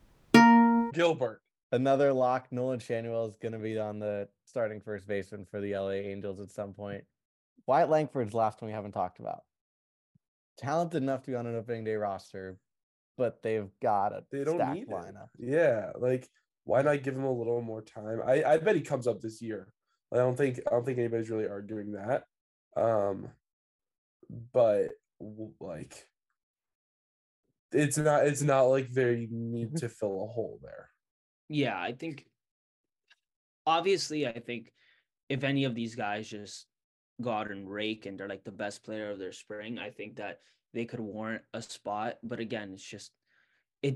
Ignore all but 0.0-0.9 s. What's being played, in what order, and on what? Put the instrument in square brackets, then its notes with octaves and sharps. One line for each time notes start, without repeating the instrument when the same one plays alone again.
[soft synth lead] A#3 [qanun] A#4